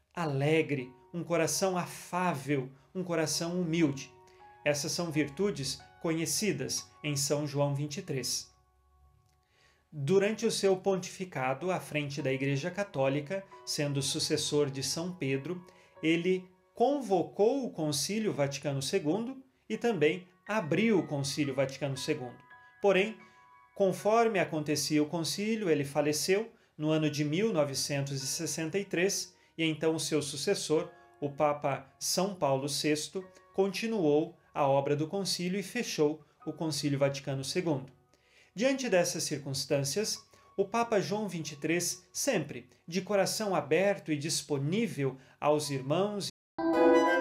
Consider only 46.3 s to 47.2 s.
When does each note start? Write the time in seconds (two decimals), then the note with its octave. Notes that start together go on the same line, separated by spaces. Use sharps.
46.58 E4 G5 B5
46.73 C#4 E4 F4 B4 D#5 G#5
46.93 B5
47.06 C5 F5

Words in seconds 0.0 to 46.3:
alegre, um coração afável, um coração humilde. Essas são virtudes conhecidas em São João 23. Durante o seu pontificado à frente da Igreja Católica, sendo sucessor de São Pedro, ele convocou o Concílio Vaticano II e também abriu o Concílio Vaticano II. Porém, conforme acontecia o concílio, ele faleceu no ano de 1963 e então seu sucessor, o Papa São Paulo VI, continuou a obra do concílio e fechou o Concílio Vaticano II. Diante dessas circunstâncias, o Papa João XXIII, sempre de coração aberto e disponível aos irmãos